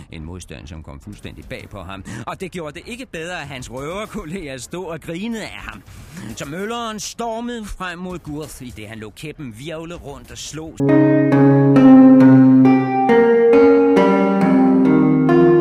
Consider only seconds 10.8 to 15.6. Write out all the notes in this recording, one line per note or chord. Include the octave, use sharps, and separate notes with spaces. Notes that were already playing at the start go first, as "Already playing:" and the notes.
Already playing: C#3
D#4
C#3
C4
C3
G4
A#3
C#4
G3
F2
D#3
F4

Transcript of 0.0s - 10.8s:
En modstand, som kom fuldstændig bag på ham. Og det gjorde det ikke bedre, at hans røverkolleger stod og grinede af ham. Så mølleren stormede frem mod Gurth, i det han lå kæppen virvle rundt og slog